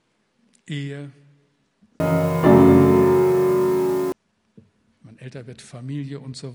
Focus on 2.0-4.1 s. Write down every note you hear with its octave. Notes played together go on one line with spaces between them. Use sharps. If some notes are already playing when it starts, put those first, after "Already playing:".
Already playing: F#2 C#3 E3 D#5
F#2 C#3 F#3 A3 D4 D5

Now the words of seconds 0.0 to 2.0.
Ehe,